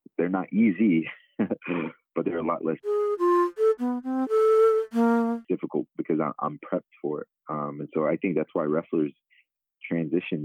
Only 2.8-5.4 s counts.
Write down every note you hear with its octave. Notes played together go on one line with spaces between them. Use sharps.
G#4
F4
A4
B3
C4
A4
A#3